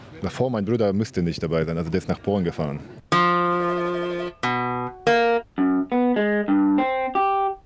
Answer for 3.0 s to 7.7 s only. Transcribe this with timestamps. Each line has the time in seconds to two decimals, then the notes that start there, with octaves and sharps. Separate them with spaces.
3.12 F3
4.43 B2
5.07 A#3
5.58 F#2
5.92 B3
6.16 G#3
6.48 G2
6.78 C4
7.15 G4